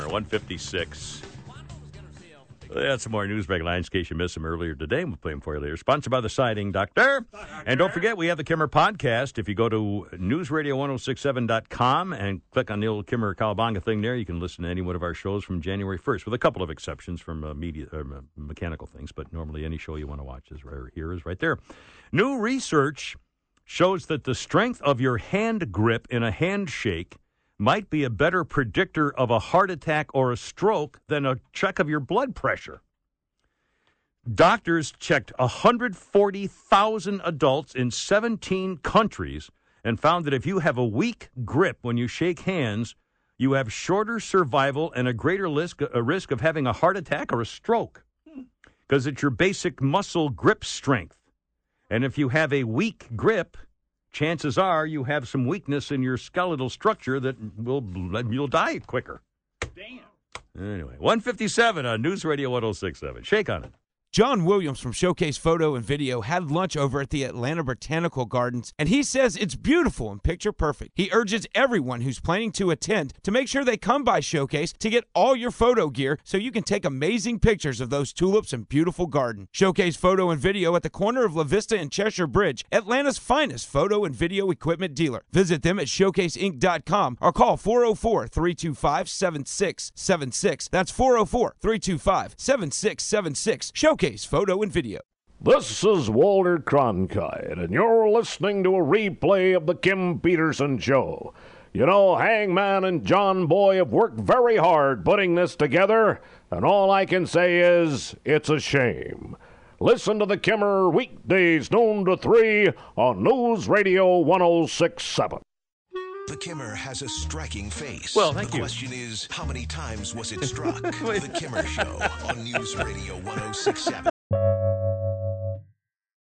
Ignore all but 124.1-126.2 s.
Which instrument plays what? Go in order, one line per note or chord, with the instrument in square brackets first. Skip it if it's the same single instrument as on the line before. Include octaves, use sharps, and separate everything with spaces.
[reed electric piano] G2 C#5 E5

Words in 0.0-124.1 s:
156. That's some more news break lines in case you missed them earlier today. We'll play them for you later. Sponsored by the Siding Doctor. And don't forget, we have the Kimmer podcast. If you go to newsradio1067.com and click on the old Kimmer Calabanga thing there, you can listen to any one of our shows from January 1st, with a couple of exceptions from uh, media uh, mechanical things. But normally, any show you want to watch is right here, is right there. New research shows that the strength of your hand grip in a handshake might be a better predictor of a heart attack or a stroke than a check of your blood pressure. Doctors checked 140,000 adults in 17 countries and found that if you have a weak grip when you shake hands, you have shorter survival and a greater risk, a risk of having a heart attack or a stroke because it's your basic muscle grip strength. And if you have a weak grip, chances are you have some weakness in your skeletal structure that will you'll die quicker. Damn. Anyway, 157 on News Radio 1067. Shake on it. John Williams from Showcase Photo and Video had lunch over at the Atlanta Botanical Gardens, and he says it's beautiful and picture perfect. He urges everyone who's planning to attend to make sure they come by Showcase to get all your photo gear so you can take amazing pictures of those tulips and beautiful garden. Showcase Photo and Video at the corner of La Vista and Cheshire Bridge, Atlanta's finest photo and video equipment dealer. Visit them at showcaseinc.com or call 404 325 7676. That's 404 325 7676. Showcase Photo and Video. This is Walter Cronkite, and you're listening to a replay of the Kim Peterson Show. You know, Hangman and John Boy have worked very hard putting this together, and all I can say is it's a shame. Listen to the Kimmer weekdays noon to 3 on News Radio 1067. The Kimmer has a striking face. Well, thank the you. The question is, how many times was it struck? the Kimmer Show on News Radio 1067.